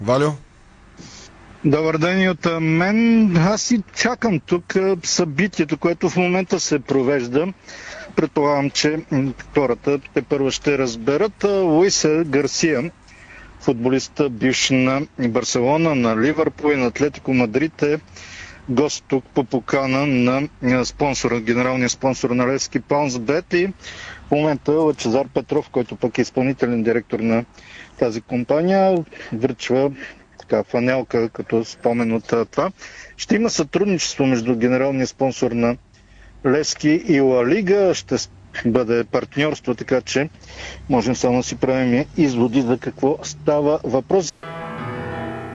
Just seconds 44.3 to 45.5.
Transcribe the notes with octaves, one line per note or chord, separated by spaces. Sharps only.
E3 E4
D2
B2
F#1
D#2 E4